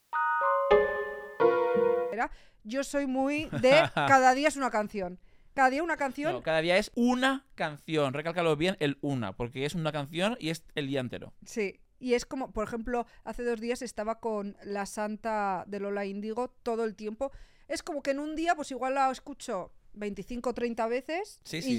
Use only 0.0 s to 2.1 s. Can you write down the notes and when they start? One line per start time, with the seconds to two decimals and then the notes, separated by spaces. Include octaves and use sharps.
0.13 A#5 D#6 F#6
0.41 C#5 C6 D6
0.71 G#4 C5 D5 A6
1.40 F4 A#4 B4 C#6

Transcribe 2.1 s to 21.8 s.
era. Yo soy muy de cada día es una canción. Cada día una canción. No, cada día es una canción. Recálcalo bien el una, porque es una canción y es el día entero. Sí. Y es como, por ejemplo, hace dos días estaba con la santa de Lola Índigo todo el tiempo. Es como que en un día, pues igual la escucho 25 o 30 veces Sí, y sí,